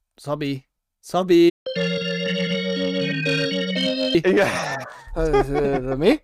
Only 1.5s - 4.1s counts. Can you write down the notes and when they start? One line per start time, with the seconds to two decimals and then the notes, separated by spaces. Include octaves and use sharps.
1.66 C5
1.76 F3 A#4 C#5
2.01 F3
2.26 F#3
2.51 F#3
2.76 C#4
3.01 D#3
3.26 C#4 A#4 C#5
3.51 F#3
3.75 C4 C5 D#5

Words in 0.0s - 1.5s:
Szabi, Szabi!